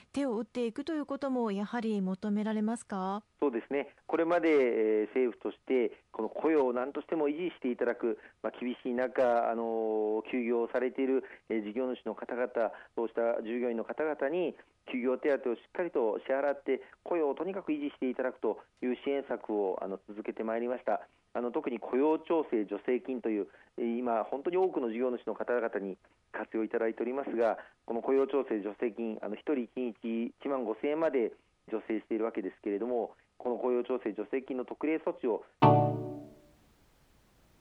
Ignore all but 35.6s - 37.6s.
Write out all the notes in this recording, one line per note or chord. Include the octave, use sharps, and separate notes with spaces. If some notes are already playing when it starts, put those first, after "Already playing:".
A#2 D3 A3 D4 D#4 F#4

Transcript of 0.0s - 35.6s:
手を打っていくということもやはり求められますか？そうですね。これまで、えー、政府としてこの雇用を何としても維持していただく、まあ、厳しい中、あの休業されている、えー、事業主の方々そうした従業員の方々に休業手当をしっかりと支払って雇用をとにかく維持していただくという支援策をあの続けてまいりました。あの特に雇用調整助成金という今、本当に多くの事業主の方々に 活用いただいておりますがこの雇用調整助成金あの1人1日1万5000円まで 助成しているわけですけれどもこの雇用調整助成金の特例措置を